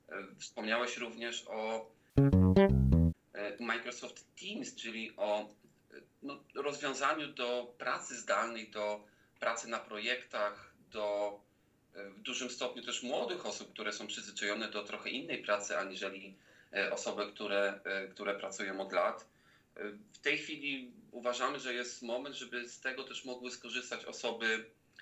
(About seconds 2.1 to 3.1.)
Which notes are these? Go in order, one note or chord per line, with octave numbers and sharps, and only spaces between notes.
C#3
F#2
G3
C2
E2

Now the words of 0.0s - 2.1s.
E, wspomniałeś również o